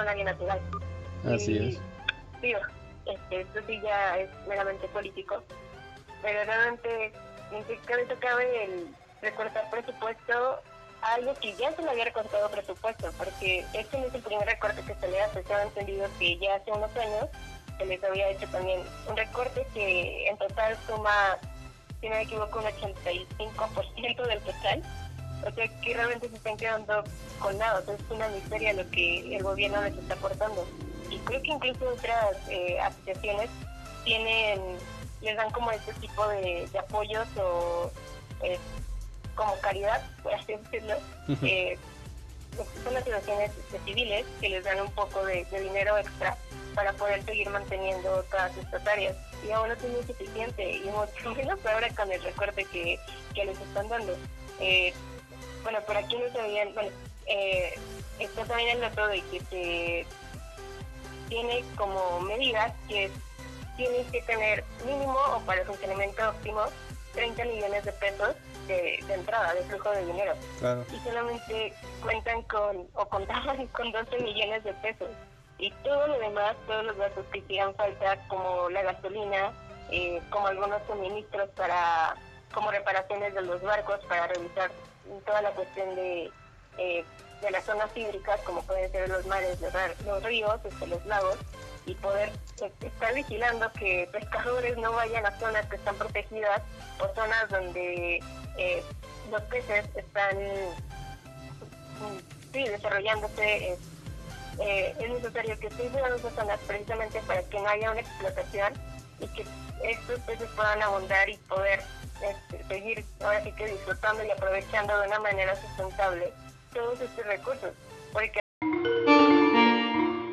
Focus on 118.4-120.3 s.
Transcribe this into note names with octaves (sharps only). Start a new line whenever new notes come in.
D#4
F4
A#4
A#4
D4 A4
A4
F4
D#4
A#3
D#4
F4